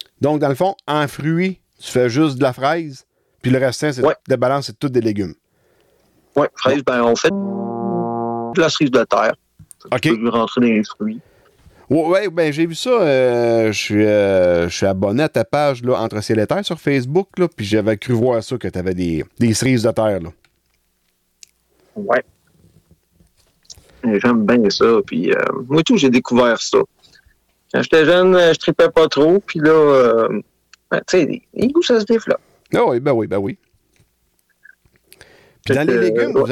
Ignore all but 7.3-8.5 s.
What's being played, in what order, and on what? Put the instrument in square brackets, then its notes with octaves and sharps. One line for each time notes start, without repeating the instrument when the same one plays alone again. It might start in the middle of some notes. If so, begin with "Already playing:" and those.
Already playing: [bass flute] G3
[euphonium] A#2
[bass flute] G3
F3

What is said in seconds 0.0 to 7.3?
Donc, dans le fond, en fruits, tu fais juste de la fraise, puis le restant, c'est Ouais. de balance, c'est tout des légumes. Oui, fraise, ben, on fait